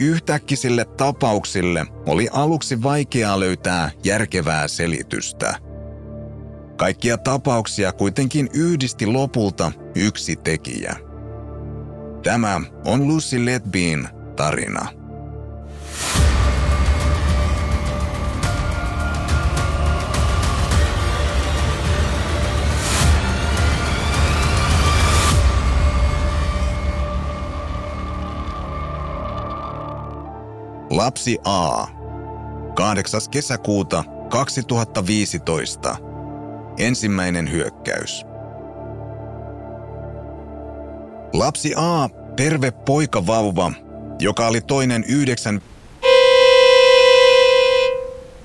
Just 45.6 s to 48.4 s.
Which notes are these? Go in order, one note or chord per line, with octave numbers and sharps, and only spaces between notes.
B4 C5